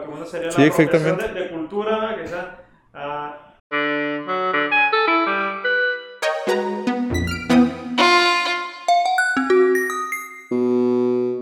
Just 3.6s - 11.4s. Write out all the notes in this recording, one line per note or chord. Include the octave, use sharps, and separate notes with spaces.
D3
F#3
D3
G#5
A4
E4
G3
B4
A#4 C#5 D#5 G5
G#3 F#4 B4 A#5
B3
A#1 F2 B6
F6 D7
E3 B3 C4 G5 D#6
F4
F5
F#5
F#6
C4
F#4
A#6
D#6
C7
B2